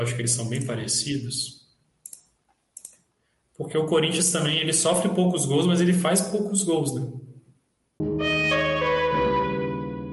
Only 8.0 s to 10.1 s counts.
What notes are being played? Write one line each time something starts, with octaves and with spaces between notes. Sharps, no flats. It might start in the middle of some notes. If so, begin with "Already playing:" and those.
Already playing: D#2 D#3 G#3 D#4
D#5
C#5
B4
D#2 C#3 G3 A#3 E4 B4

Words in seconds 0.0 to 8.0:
acho que eles são bem parecidos porque o Corinthians também ele sofre poucos gols, mas ele faz poucos gols, né?